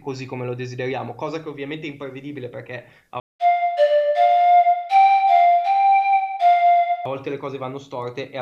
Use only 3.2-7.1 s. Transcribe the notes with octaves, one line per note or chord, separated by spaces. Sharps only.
F5
D5
F5
G5
F5
G5
F5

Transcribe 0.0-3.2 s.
così come lo desideriamo, cosa che ovviamente è imprevedibile perché a